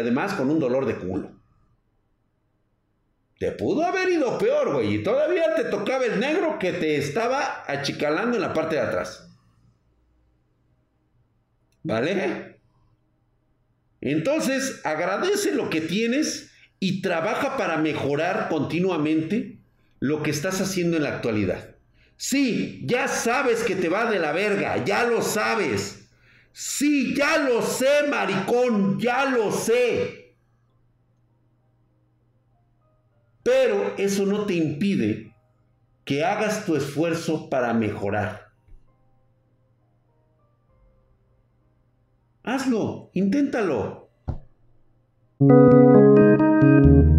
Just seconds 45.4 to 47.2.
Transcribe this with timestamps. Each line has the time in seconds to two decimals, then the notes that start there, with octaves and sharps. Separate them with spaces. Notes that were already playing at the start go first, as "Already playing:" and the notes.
Already playing: C#3
45.50 B3
45.72 C#3
45.94 G#3
46.17 D#4
46.39 D#4
46.62 C#3
46.84 D#2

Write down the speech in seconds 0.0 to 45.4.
además con un dolor de culo. Te pudo haber ido peor, güey. Y todavía te tocaba el negro que te estaba achicalando en la parte de atrás. ¿Vale? Entonces, agradece lo que tienes y trabaja para mejorar continuamente lo que estás haciendo en la actualidad. Sí, ya sabes que te va de la verga, ya lo sabes. Sí, ya lo sé, maricón, ya lo sé. Pero eso no te impide que hagas tu esfuerzo para mejorar. Hazlo, inténtalo.